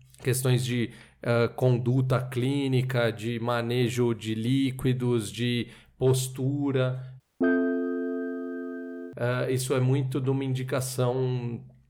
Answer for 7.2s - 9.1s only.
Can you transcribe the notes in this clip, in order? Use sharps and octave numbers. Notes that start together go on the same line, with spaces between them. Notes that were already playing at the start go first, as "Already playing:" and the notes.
C4 F4 A4 E5 D#6 G6